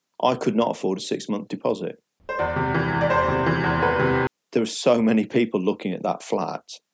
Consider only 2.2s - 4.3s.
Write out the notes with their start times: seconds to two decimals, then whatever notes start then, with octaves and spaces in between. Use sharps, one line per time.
2.29 C5
2.39 E2 D5
2.56 C3
2.74 E3
2.92 E2
3.01 D5
3.10 E2 C5
3.28 C3
3.46 E3
3.64 E2
3.82 E2 B4
4.00 C3